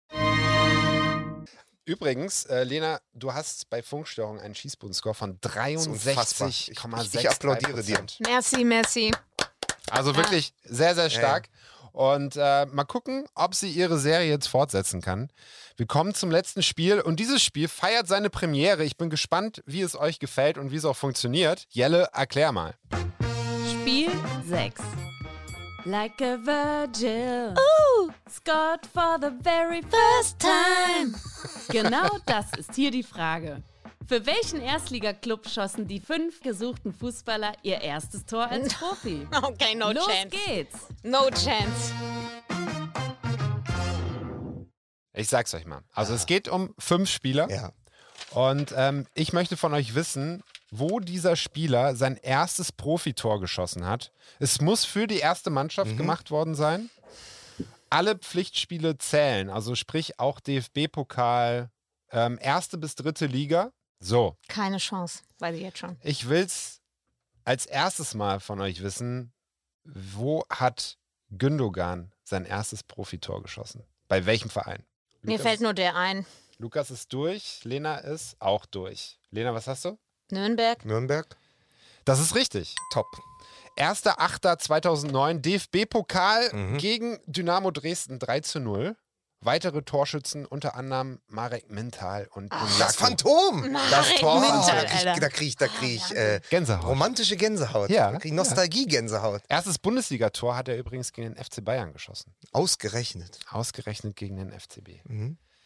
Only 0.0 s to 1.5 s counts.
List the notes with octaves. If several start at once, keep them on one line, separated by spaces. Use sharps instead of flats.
A1 D#3 D#4 D#5 C6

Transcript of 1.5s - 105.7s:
Übrigens, äh, Lena, du hast bei Funkstörung einen Schießbodenscore von unfassbar. Ich- 63,6. ich applaudiere dir. Merci, merci. Also wirklich sehr, sehr stark. Und äh, mal gucken, ob sie ihre Serie jetzt fortsetzen kann. Wir kommen zum letzten Spiel und dieses Spiel feiert seine Premiere. Ich bin gespannt, wie es euch gefällt und wie es auch funktioniert. Jelle, erklär mal. Spiel 6. Like a virgin. Scored for the very first time. Genau das ist hier die Frage. Für welchen Erstligaklub schossen die fünf gesuchten Fußballer ihr erstes Tor als Profi? Okay, no Los chance. geht's. No chance. Ich sag's euch mal. Also es geht um fünf Spieler. Ja. Und ähm, ich möchte von euch wissen, wo dieser Spieler sein erstes Profitor geschossen hat. Es muss für die erste Mannschaft gemacht worden sein. Alle Pflichtspiele zählen, also sprich auch DFB-Pokal, ähm, erste bis dritte Liga. So, Keine Chance, weiß ich jetzt schon. ich will's als erstes Mal von euch wissen, wo hat Gündogan sein erstes Profitor geschossen? Bei welchem Verein? Mir Lukas fällt nur der ein. Lukas ist durch, Lena ist auch durch. Lena, was hast du? Nürnberg. Nürnberg, Das ist richtig. top. 1.8.2009 DFB-Pokal gegen Dynamo Dresden 3 zu 0. Weitere Torschützen unter anderem Marek Mintal und Das Jakob. Phantom! Das Marek Tor, Mintal, da krieg, Alter. da krieg ich, da krieg ich äh, Gänsehaut. romantische Gänsehaut. Ja, Da krieg ich Nostalgie-Gänsehaut. Erstes Bundesligator hat er übrigens gegen den FC Bayern geschossen. Ausgerechnet. Ausgerechnet gegen den FCB. Mhm.